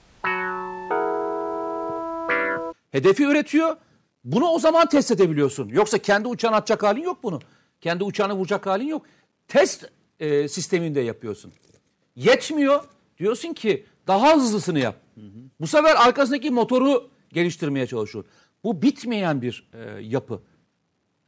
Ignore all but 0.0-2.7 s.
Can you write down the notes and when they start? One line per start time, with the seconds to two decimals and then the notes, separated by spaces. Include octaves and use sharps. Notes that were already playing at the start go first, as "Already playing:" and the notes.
0.24 F#3 F#4 A5 B5
0.91 E4 G#4 A#4 F#5
2.28 G3 C#4 D4 B4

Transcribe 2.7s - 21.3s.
Hedefi üretiyor. Bunu o zaman test edebiliyorsun. Yoksa kendi uçağını atacak halin yok bunu. Kendi uçağını vuracak halin yok. Test e, sisteminde yapıyorsun. Yetmiyor. Diyorsun ki daha hızlısını yap. Bu sefer arkasındaki motoru geliştirmeye çalışıyor. Bu bitmeyen bir e, yapı.